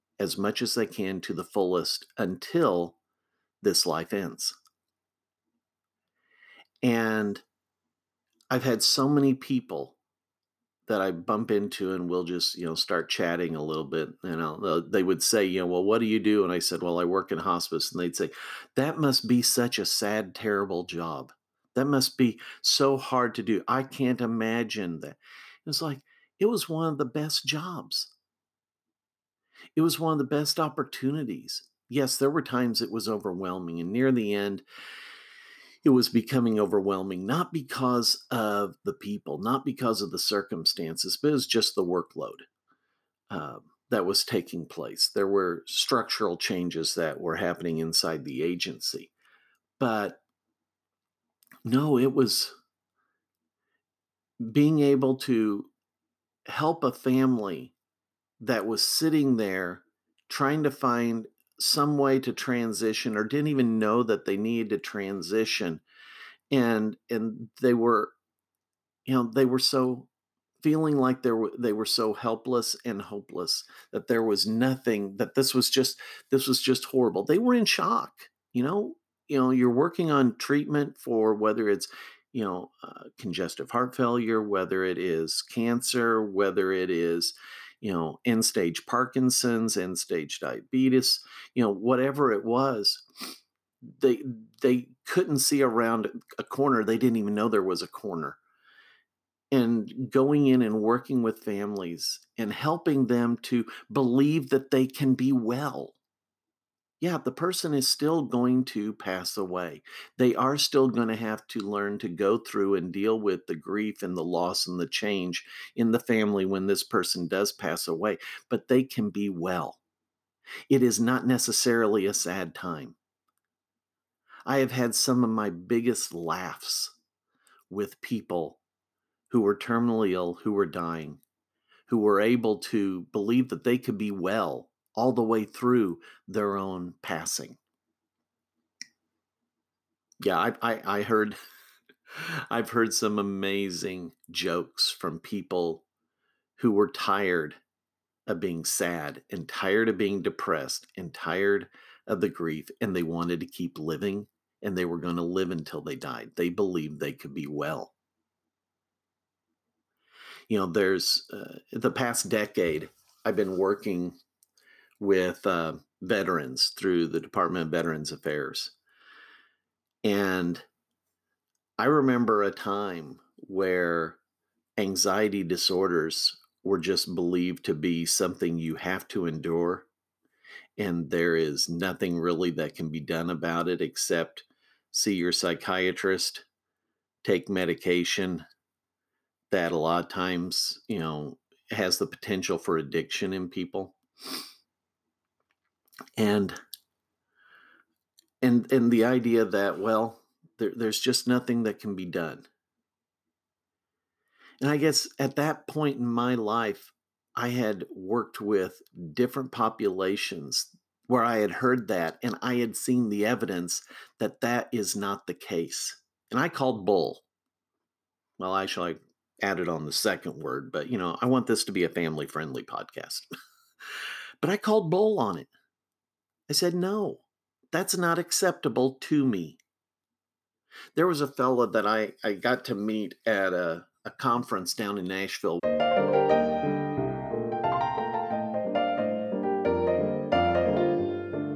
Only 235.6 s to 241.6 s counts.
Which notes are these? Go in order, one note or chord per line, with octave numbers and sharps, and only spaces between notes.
D#2 C5 D#5
D5 F5
C5
D3 G3 A#4 D5
C5
G4 A#4
D#2 D#5 G5
D3 G3
C2
A#2 A3
G5
C2 F5 A5
C6
G5 A#5
A#2 A3 G5 A#5
F5 A5
A2 D#5 G5
C5 D#5
G3 A#3 D4
D5 F5
A2 C5 D#5
G3 A#3 D4
G4
F2 A#4 D5
C5 D#5
D3 G3 A#3
F2 D5 F5
C5 D#5
D3 G3 A#3
F4
G2
D3 A3 D4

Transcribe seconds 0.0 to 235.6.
as much as they can to the fullest until this life ends. And I've had so many people that I bump into and we'll just, you know, start chatting a little bit. And I'll, uh, they would say, you know, well, what do you do? And I said, well, I work in hospice. And they'd say, that must be such a sad, terrible job. That must be so hard to do. I can't imagine that. It's like, it was one of the best jobs. It was one of the best opportunities. Yes, there were times it was overwhelming. And near the end, it was becoming overwhelming, not because of the people, not because of the circumstances, but it was just the workload uh, that was taking place. There were structural changes that were happening inside the agency. But no, it was being able to help a family that was sitting there trying to find some way to transition or didn't even know that they needed to transition. And and they were you know they were so feeling like they were they were so helpless and hopeless that there was nothing that this was just this was just horrible. They were in shock you know? You know you're working on treatment for whether it's you know uh, congestive heart failure whether it is cancer whether it is you know, end stage Parkinson's, end stage diabetes, you know, whatever it was, they they couldn't see around a corner. They didn't even know there was a corner. And going in and working with families and helping them to believe that they can be well yeah, the person is still going to pass away. They are still going to have to learn to go through and deal with the grief and the loss and the change in the family when this person does pass away, but they can be well. It is not necessarily a sad time. I have had some of my biggest laughs with people who were terminally ill, who were dying, who were able to believe that they could be well all the way through their own passing. Yeah, I, I, I heard, I've heard some amazing jokes from people who were tired of being sad and tired of being depressed and tired of the grief, and they wanted to keep living and they were going to live until they died. They believed they could be well. You know, there's uh, the past decade, I've been working with uh, veterans through the Department of Veterans Affairs. And I remember a time where anxiety disorders were just believed to be something you have to endure. And there is nothing really that can be done about it except see your psychiatrist, take medication that a lot of times, you know, has the potential for addiction in people. And and and the idea that well there, there's just nothing that can be done. And i guess at that point in my life i had worked with different populations where i had heard that and i had seen the evidence that that is not the case. And i called bull. Well i added on the second word but you know i want this to be a family friendly podcast. But i called bull on it i said no that's not acceptable to me. There was a fella that I, I got to meet at a, a conference down in Nashville